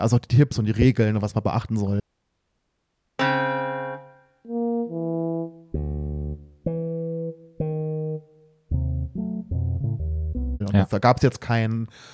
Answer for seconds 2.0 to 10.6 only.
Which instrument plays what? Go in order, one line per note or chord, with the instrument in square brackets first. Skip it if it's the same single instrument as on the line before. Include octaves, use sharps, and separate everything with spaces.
[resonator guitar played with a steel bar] C#3 C4
[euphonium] A#3
E3
[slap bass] D2
E3
D#3
[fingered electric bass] D#2 C3
F#3 A3
F2 B2
A2 C#3
D#2
C2 B3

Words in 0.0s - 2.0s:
Also die Tipps und die Regeln und was man beachten soll.